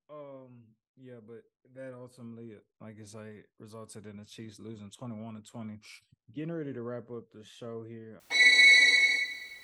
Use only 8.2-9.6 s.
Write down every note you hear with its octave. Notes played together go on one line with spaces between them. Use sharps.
B6 C#7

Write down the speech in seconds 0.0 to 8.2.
Um, yeah, but that ultimately, like I say, resulted in the Chiefs losing 21 to 20. Getting ready to wrap up the show here.